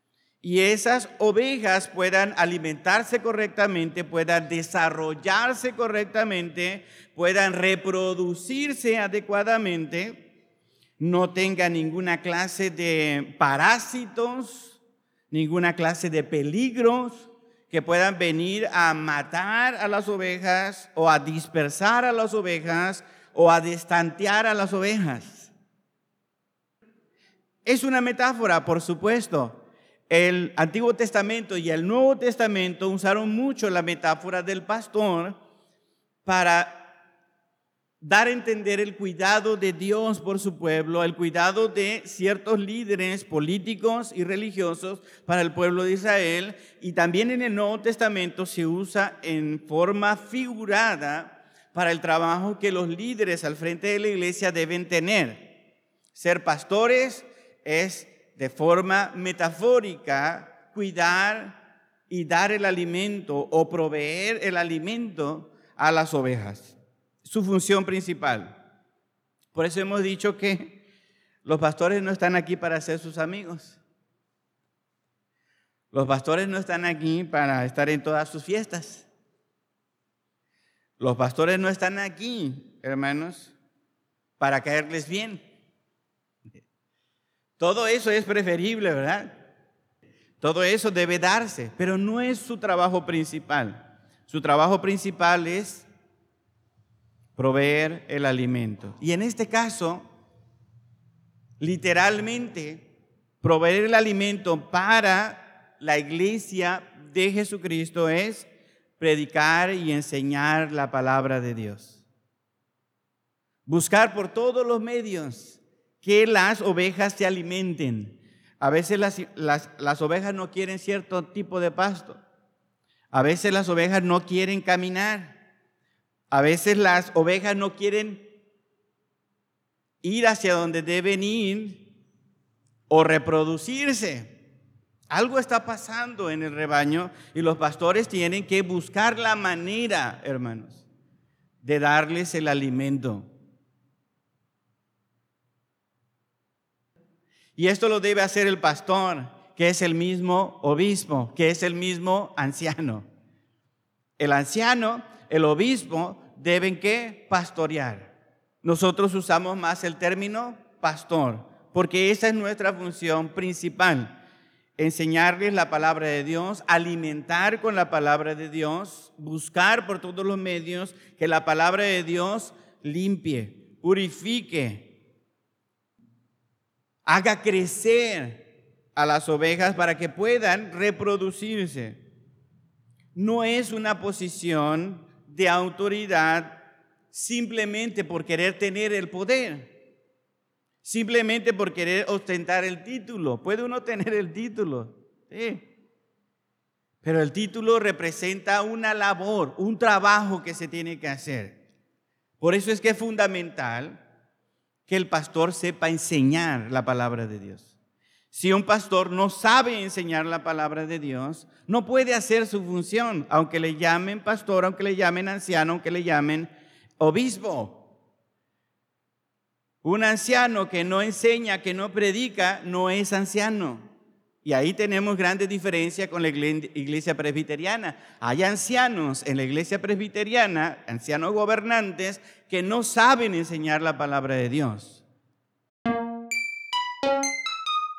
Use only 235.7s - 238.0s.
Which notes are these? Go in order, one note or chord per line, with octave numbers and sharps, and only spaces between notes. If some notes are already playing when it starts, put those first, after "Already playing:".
A#3
D7
B5
C#4
C7
E6
D#6